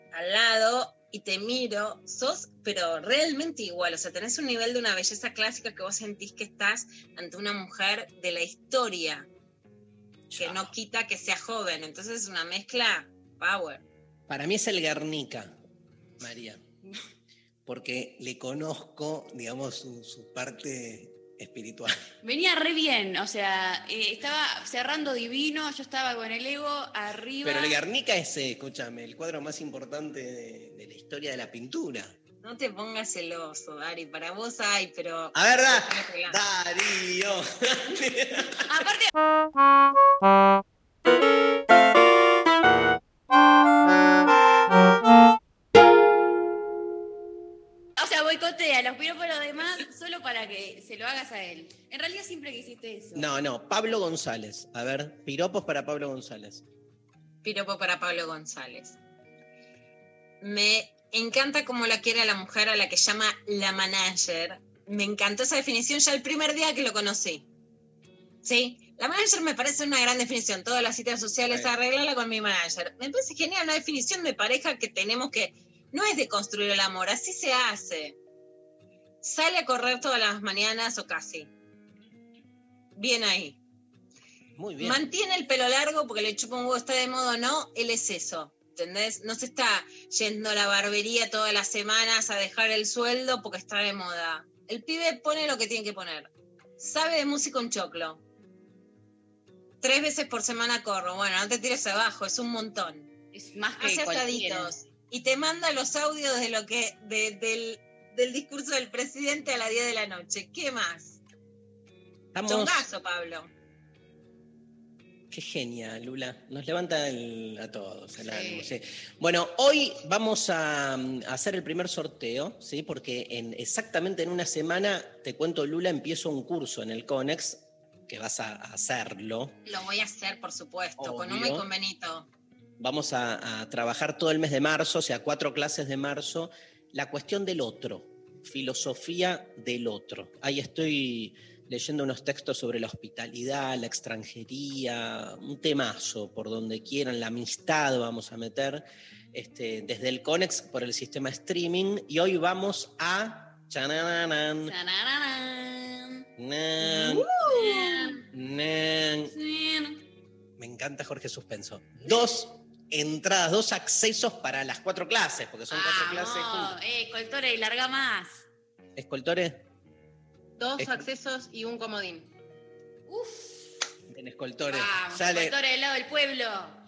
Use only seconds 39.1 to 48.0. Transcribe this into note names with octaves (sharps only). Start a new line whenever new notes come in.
D#4
C#4
C#5
G3
B3 E4 F4 A#4
C#4 A4 A#4 C#5
A3 C4 F5
F4 F#4 A#4 D5
E4
E2 A#2 F#5
D4 C5 G5 C#6
F5
F#3
C4 A#4 A5
F#3 G4 A#4
A#3 A4
F4 G#4 A#4